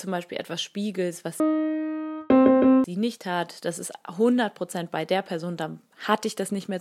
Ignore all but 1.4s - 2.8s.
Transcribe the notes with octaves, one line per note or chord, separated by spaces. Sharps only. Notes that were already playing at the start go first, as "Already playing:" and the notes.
Already playing: D#4
C4
C4
C4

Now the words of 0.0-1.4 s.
zum Beispiel etwas spiegelst, was